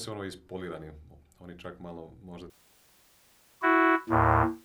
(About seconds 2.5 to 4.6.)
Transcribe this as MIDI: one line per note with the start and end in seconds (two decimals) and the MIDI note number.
3.62 3.95 64
3.62 3.95 66
4.09 4.42 39
4.09 4.42 45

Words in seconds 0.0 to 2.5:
su ono ispolirani. Oni čak malo, možda